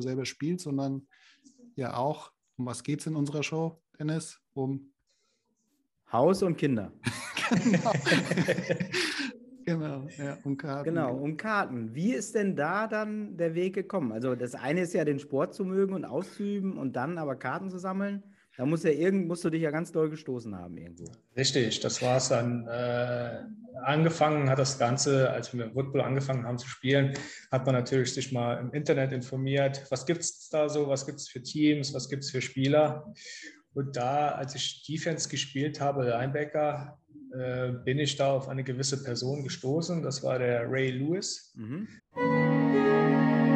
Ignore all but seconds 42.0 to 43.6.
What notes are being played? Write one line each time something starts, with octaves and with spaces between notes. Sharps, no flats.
D#3 A#3 C#4 B4
G#4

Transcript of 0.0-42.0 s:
selber spielt, sondern ja auch, um was geht es in unserer Show, Dennis? Um Haus und Kinder. genau. Genau, ja, um Karten. Genau, um Karten. Wie ist denn da dann der Weg gekommen? Also das eine ist ja, den Sport zu mögen und auszuüben und dann aber Karten zu sammeln. Da muss ja irgend, musst du dich ja ganz doll gestoßen haben irgendwo. Richtig, das war es dann. Äh, angefangen hat das Ganze, als wir mit Football angefangen haben zu spielen, hat man natürlich sich mal im Internet informiert, was gibt es da so, was gibt es für Teams, was gibt es für Spieler. Und da, als ich Defense gespielt habe, Linebacker, äh, bin ich da auf eine gewisse Person gestoßen. Das war der Ray Lewis. Mhm.